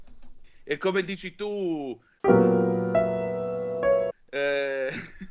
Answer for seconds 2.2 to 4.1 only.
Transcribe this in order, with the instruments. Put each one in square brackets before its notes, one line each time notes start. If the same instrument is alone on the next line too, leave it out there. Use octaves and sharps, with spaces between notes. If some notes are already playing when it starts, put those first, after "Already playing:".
[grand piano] G4
A#2 F#3 B3 A#4
E5
C#5